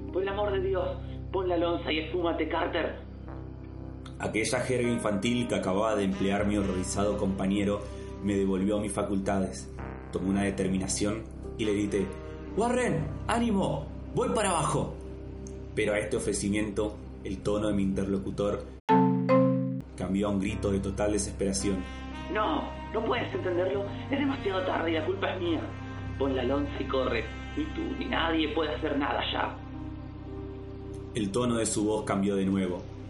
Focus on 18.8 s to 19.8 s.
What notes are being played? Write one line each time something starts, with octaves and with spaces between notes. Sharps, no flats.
C3 F#3 C4 A4 A5
C3 F#3 C4 C5 C6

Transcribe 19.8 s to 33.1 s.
cambió a un grito de total desesperación. No, no puedes entenderlo, es demasiado tarde y la culpa es mía. Pon la lonza y corre, ni tú ni nadie puede hacer nada ya. El tono de su voz cambió de nuevo.